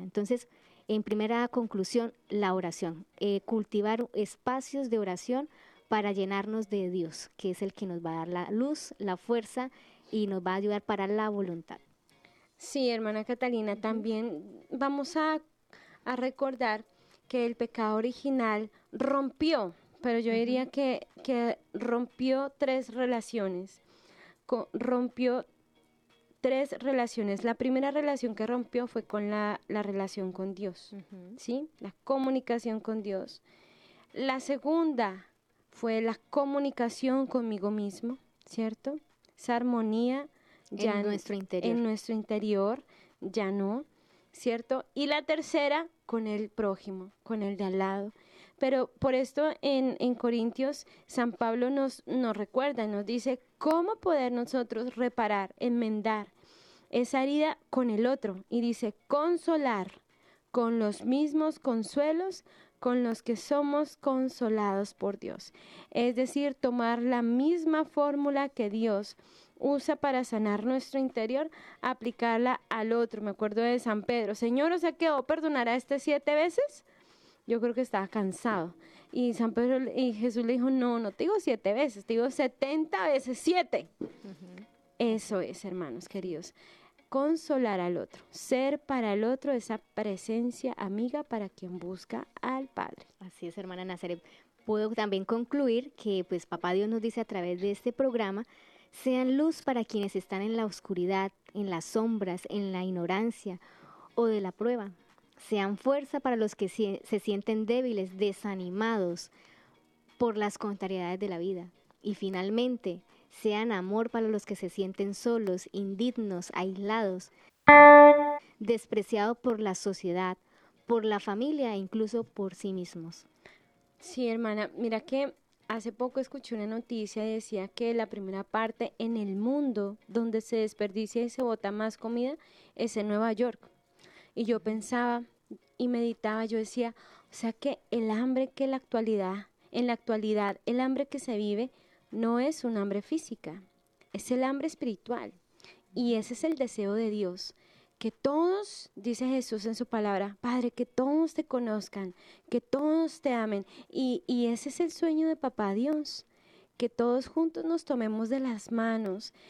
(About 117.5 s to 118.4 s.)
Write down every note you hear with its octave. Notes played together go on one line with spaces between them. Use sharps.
D4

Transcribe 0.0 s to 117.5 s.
Entonces, en primera conclusión, la oración. Eh, cultivar espacios de oración para llenarnos de Dios, que es el que nos va a dar la luz, la fuerza y nos va a ayudar para la voluntad. Sí, hermana Catalina, también vamos a, a recordar que el pecado original rompió, pero yo diría que, que rompió tres relaciones. Co- rompió tres relaciones. La primera relación que rompió fue con la, la relación con Dios, ¿sí? La comunicación con Dios. La segunda fue la comunicación conmigo mismo, ¿cierto? Esa armonía En nuestro interior. En nuestro interior, ya no, ¿cierto? Y la tercera, con el prójimo, con el de al lado. Pero por esto en, en Corintios, San Pablo nos, nos recuerda, nos dice cómo poder nosotros reparar, enmendar esa herida con el otro. Y dice, consolar con los mismos consuelos con los que somos consolados por Dios. Es decir, tomar la misma fórmula que Dios usa para sanar nuestro interior, aplicarla al otro. Me acuerdo de San Pedro, Señor, o sea que ¿o perdonar a este siete veces? Yo creo que estaba cansado. Y San Pedro y Jesús le dijo, no, no te digo siete veces, te digo setenta veces siete. Eso es, hermanos queridos. Consolar al otro, ser para el otro esa presencia amiga para quien busca al Padre. Así es, hermana Nazaret. Puedo también concluir que pues Papá Dios nos dice a través de este programa, sean luz para quienes están en la oscuridad, en las sombras, en la ignorancia o de la prueba. Sean fuerza para los que se sienten débiles, desanimados por las contrariedades de la vida. Y finalmente, sean amor para los que se sienten solos, indignos, aislados,